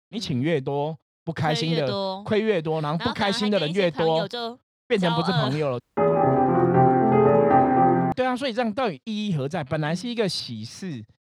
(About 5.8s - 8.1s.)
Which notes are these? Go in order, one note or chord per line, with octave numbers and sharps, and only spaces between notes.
E2 G#4
G4
C3
G4
F3
F#4
C3 G4
A3
G#4
E2
C3 G4
F3 G4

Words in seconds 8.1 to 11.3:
对啊，所以这样到底意义何在？本来是一个喜事、